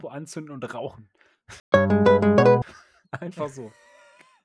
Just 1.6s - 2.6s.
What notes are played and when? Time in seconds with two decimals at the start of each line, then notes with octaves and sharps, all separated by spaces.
1.74 G2 C#5
1.90 G#3
2.06 G2 B4
2.22 G#3
2.38 B2 C#5
2.45 B4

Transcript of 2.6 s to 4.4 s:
einfach so.